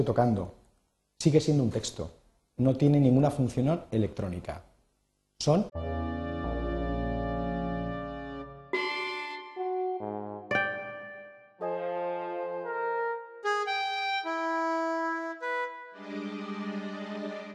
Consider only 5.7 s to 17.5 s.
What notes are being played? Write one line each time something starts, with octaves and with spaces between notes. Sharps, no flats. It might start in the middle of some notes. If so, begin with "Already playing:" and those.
E2 C#3 D5
A#1
D4 F#4 C6
F#4
G#2
D5 G5
F3 A4 C5 D#5 G#5
A#4
G#4
G5
E4
B4
G3 G#3 D4 D5 D#5